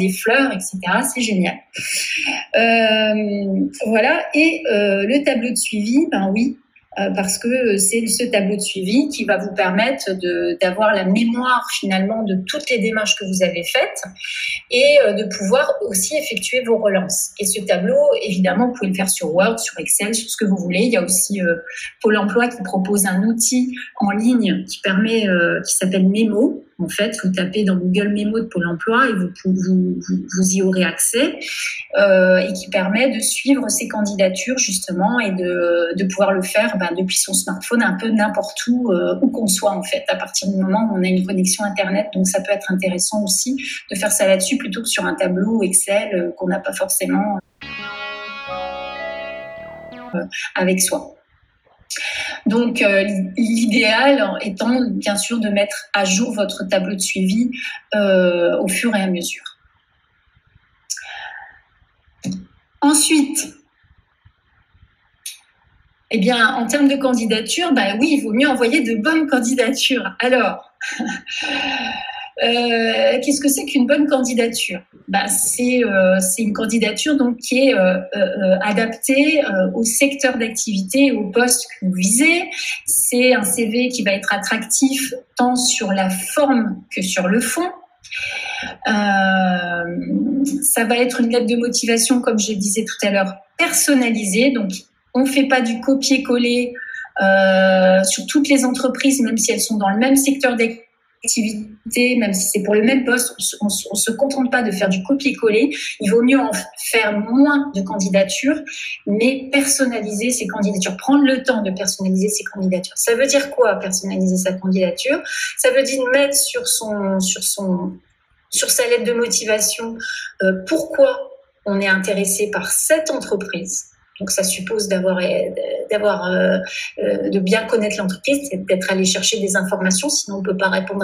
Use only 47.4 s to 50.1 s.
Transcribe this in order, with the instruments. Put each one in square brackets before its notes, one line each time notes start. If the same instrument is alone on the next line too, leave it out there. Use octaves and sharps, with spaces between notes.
[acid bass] D2 [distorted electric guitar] C#4
[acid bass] G#3 [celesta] F6 F#7
[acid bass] C2 [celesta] C#5 F#5 D#6
[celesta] E5 B6
[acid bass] D#1
B3